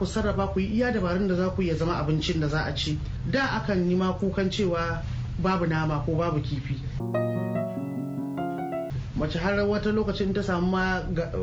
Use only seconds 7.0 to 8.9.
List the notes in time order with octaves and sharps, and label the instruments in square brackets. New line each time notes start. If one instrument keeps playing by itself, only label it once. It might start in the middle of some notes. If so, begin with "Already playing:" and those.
Already playing: [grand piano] A#2 F#3
A#2 D#5
F#3
F#3 E5
C#3
C#3
C#3
F3 F5
F3 F#5
E5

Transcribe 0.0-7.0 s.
ku sarrafa ku yi iya dabarun da za ku iya zama abincin da za a ci. Da akan yi ma kukan cewa babu nama ko babu kifi.